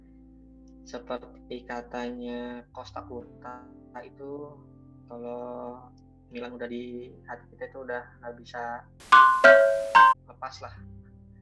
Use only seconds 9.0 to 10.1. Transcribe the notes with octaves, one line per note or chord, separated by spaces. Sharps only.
C6 D6 F#6
C#5 E5 F6 G6
A#5 C6 G6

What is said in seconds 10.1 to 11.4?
lepas lah